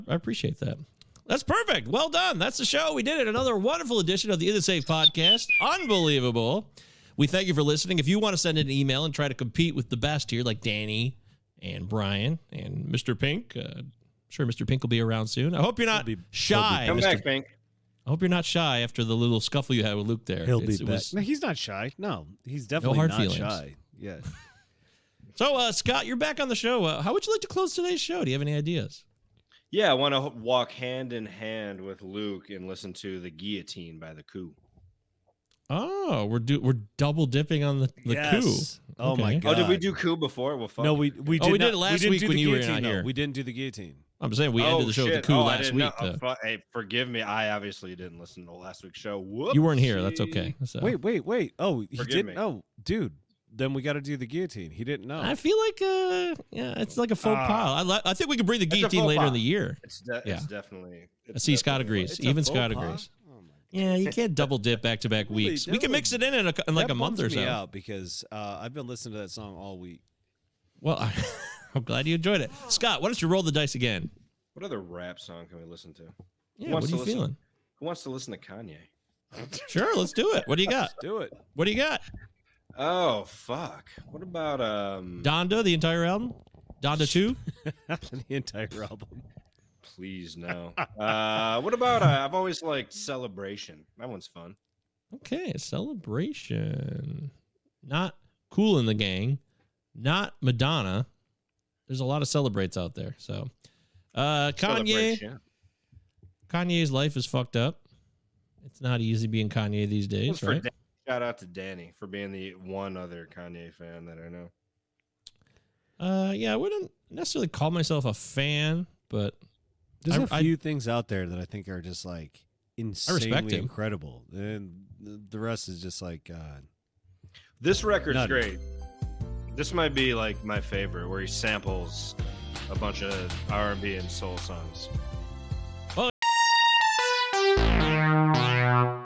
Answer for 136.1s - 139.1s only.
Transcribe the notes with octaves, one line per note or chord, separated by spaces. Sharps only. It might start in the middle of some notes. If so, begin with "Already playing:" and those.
A#5
A5
B4
G4
A1
D#3
B2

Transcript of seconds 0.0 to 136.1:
I appreciate that. That's perfect. Well done. That's the show. We did it. Another wonderful edition of the In the Safe podcast. Unbelievable. We thank you for listening. If you want to send an email and try to compete with the best here, like Danny and Brian and Mr. Pink, uh, I'm sure Mr. Pink will be around soon. I hope you're not shy. Come Mr. back, Pink. I hope you're not shy after the little scuffle you had with Luke there. He'll It's- be back. was- no, he's not shy. No, he's definitely hard not feelings. shy. Yeah. So, uh, Scott, you're back on the show. Uh, how would you like to close today's show? Do you have any ideas? Yeah, I want to walk hand in hand with Luke and listen to the Guillotine by the Coup. Oh, we're do we're double dipping on the, the Yes. coup. Oh my God. Oh, did we do Coup before? Well, fuck. No, we we Oh, did we did it last didn't week when you were not though. here. We didn't do the guillotine. I'm saying we oh, ended the show shit. with the coup oh, last week. know. Oh, uh, hey, forgive me. I obviously didn't listen to last week's show. Whoops. you weren't here. That's okay. So- Wait, wait, wait. Oh, he Forgive didn't. me. Oh, dude. Then we got to do the guillotine. He didn't know. I feel like uh yeah, it's like a faux Ah. pas. I, li- I think we could bring the It's a guillotine later pas. in the year. It's, de- Yeah. it's definitely. I It's see Scott agrees. Even Scott pas? agrees. Yeah, you can't double dip back to back weeks. Really, We can mix it in in, a, in like a month bums or me so. out because uh, I've been listening to that song all week. Well, I, I'm glad you enjoyed it. Scott, why don't you roll the dice again? What other rap song can we listen to? Who Yeah, wants what are to you listen- feeling? Who wants to listen to Kanye? Sure, let's do it. What do you got? Do it. What do you got? Oh fuck! What about um? Donda, the entire album? Donda 2? the entire album. Please no. uh, what about? Uh, I've always liked Celebration. That one's fun. Okay, celebration. Not Kool and the Gang. Not Madonna. There's a lot of celebrates out there. So, uh, Kanye. Celebration. Kanye's life is fucked up. It's not easy being Kanye these days, one's for right? Dan- Shout out to Danny for being the one other Kanye fan that I know. Uh, yeah, I wouldn't necessarily call myself a fan, but There's I- a few things out there that I think are just like insanely incredible, and the the rest is just like God. This record's Nutty. great. This might be like my favorite, where he samples a bunch of R and B and soul songs. Well,